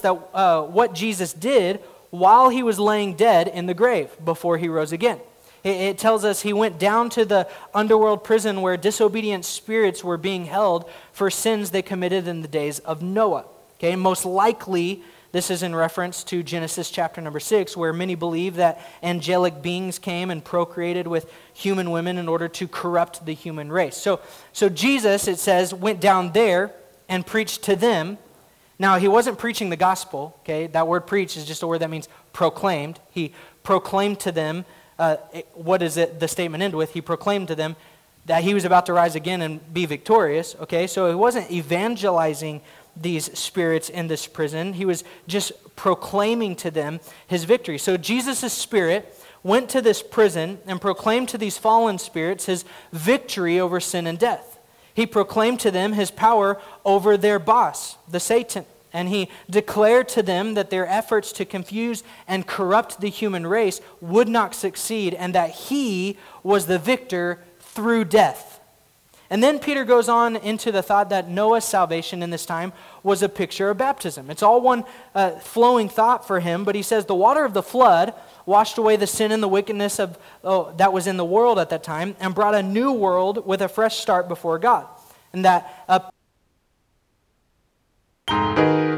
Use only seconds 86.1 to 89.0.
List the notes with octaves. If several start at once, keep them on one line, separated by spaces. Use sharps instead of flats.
F1 G#2 A#5 G7
D#3 F#4 G#4 A#4 B4 D#5